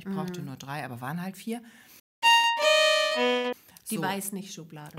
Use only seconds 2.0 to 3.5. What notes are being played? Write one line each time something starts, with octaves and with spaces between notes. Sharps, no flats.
A#5
D5 D#5
B3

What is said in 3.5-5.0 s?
Die so. weiß nicht Schublade.